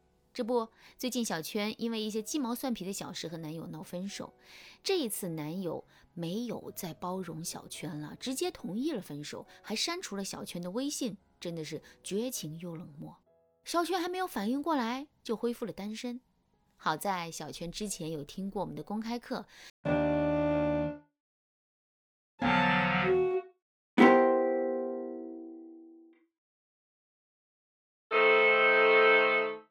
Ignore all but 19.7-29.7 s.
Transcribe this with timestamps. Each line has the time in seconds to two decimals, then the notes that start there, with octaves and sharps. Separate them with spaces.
19.86 D#2 D4
22.42 E1 D3 F3 F#3 B3 F5 G#5 A5
23.02 F#4
23.98 B3 E4 G4 A#4 C5
28.12 D#3 A3 D#4 A4 C5